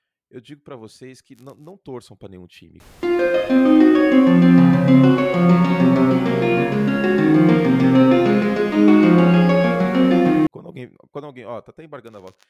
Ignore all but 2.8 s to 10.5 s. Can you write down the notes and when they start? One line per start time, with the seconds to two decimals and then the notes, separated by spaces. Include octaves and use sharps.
3.03 F4
3.19 C5
3.34 D#5
3.50 C4
3.65 D#4
3.80 F#4
3.95 C#5
4.12 C4
4.27 F3
4.42 C4
4.58 C#3
4.73 C#3
4.88 C4
5.04 F#4
5.18 C#5
5.34 F3
5.49 F#3
5.64 C#4
5.80 C3
5.96 C3
6.11 F#3
6.26 A#3
6.42 F4
6.57 C#3
6.72 G#3
6.87 C#4
7.04 F#4
7.18 D#3
7.34 F3
7.49 A#3
7.64 C3
7.80 C3
7.95 C4
8.11 F4
8.26 G#3
8.42 G#3
8.56 G#3
8.72 D#4
8.88 F#4
9.03 F3
9.18 C#4
9.34 G#4
9.49 C#5
9.64 A#3
9.80 F#3
9.95 C4
10.11 F4
10.26 D#3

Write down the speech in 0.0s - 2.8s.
Eu digo para vocês que não, não torçam para nenhum time.